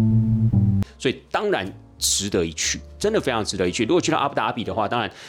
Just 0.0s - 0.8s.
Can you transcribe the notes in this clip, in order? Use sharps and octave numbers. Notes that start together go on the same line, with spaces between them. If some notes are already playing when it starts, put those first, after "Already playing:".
Already playing: A2 A3
A#2
A#2
G2 A#2 G3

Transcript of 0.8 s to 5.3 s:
所以当然。值得一去，真的非常值得一去。如果去到阿布达比的话，当然